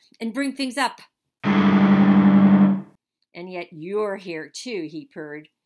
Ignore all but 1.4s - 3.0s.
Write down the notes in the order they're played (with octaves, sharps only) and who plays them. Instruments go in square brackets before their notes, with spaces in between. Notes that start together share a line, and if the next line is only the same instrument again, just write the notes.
[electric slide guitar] D3 G3 G#3 E4 A4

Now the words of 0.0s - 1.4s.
and bring things up.